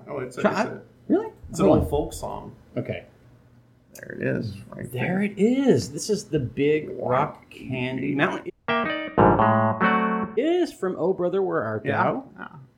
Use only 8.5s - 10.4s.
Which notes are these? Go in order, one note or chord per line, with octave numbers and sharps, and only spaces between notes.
A#3 E5 G5
D#4 D5
A#1 G#2 D3 G3
A2 G#3
F#3 A3 C4 F#4 D5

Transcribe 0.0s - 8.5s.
Oh, it's a, Try- it's a, really? It's an Hold old oh. folk song. Okay. There it is. Right There it is. This is the Big Rock Candy Mountain.